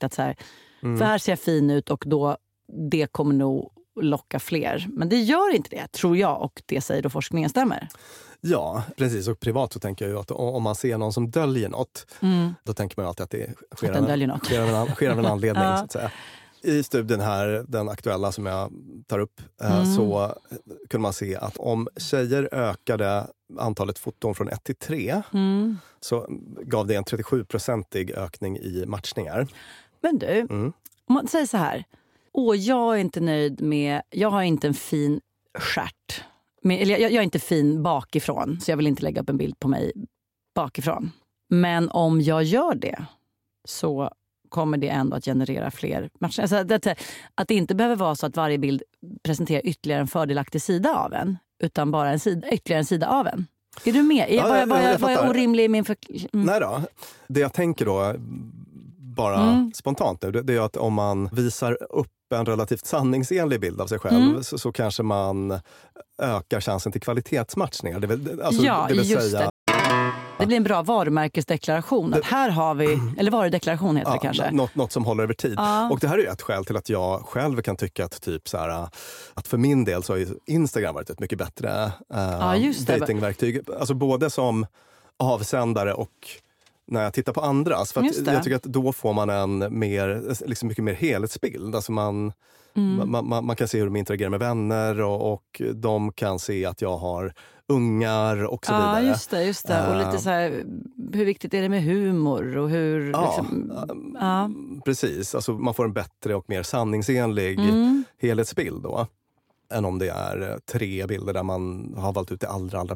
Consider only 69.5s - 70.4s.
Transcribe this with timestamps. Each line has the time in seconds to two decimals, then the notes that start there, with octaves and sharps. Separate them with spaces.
69.68 A2
69.73 A#2
69.79 G3
69.84 C3
69.90 B2